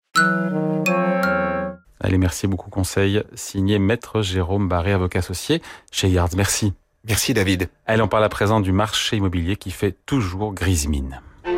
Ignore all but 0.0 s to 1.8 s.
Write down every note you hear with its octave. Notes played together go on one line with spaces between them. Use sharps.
E3 F#3 E6 F#6
D#3
F3 A3 C4 C#5 D#7
E2 F6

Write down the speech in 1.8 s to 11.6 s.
Allez, merci beaucoup conseil. Signé Maître Jérôme Barré, avocat associé chez Yards. Merci. Merci David. Allez, on parle à présent du marché immobilier qui fait toujours grise mine.